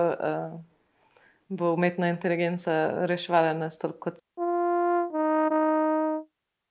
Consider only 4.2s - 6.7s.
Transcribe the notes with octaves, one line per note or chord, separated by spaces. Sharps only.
F4
D#4
D#4